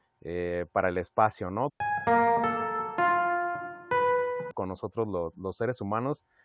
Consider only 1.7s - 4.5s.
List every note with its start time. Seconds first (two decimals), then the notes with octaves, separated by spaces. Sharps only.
1.80 G#5
2.07 A#3
2.44 A4
2.98 F4
3.91 B4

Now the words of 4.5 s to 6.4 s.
Con nosotros lo, los seres humanos,